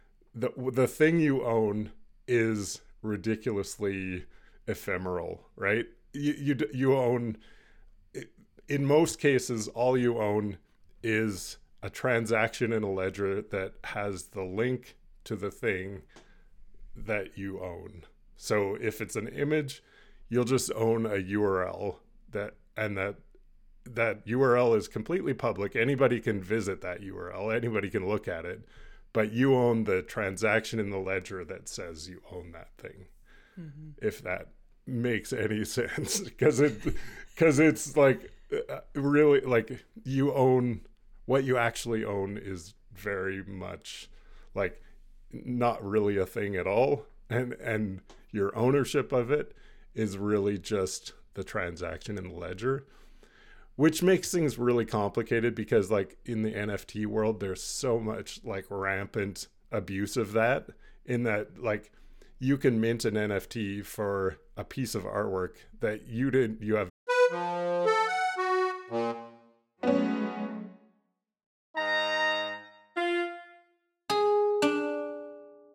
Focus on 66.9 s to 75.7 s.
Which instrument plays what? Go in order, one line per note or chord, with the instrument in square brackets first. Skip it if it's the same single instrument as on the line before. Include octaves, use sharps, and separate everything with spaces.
[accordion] B4
F3
A4
F#5
F#4
A#2
[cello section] F#3 G#3 A3 [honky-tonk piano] B3 C#4
[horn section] G#2 D#4 A#5
F4
[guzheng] G#4
D4